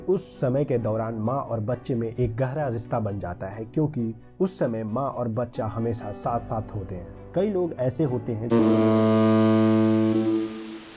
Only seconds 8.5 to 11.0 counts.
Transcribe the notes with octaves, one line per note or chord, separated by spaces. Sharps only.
A#2
A2
A2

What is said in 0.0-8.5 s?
उस समय के दौरान माँ और बच्चे में एक गहरा रिश्ता बन जाता है, क्योंकि उस समय माँ और बच्चा हमेशा साथ साथ होते हैं। कई लोग ऐसे होते हैं